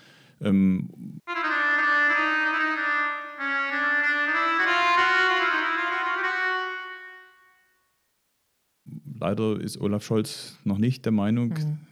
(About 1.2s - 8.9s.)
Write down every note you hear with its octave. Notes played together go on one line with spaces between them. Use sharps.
F4
E4
D#4
D4
D#4
D4
E4
D#4
D#4
E4
D#4
D4
C#4
D4
D4
D#4
E4
F#4
F4
F#4
F4
E4
D#4
E4
F4
F#4
F4
G4
F#4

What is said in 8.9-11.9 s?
leider ist Olaf Scholz noch nicht der Meinung, mhm.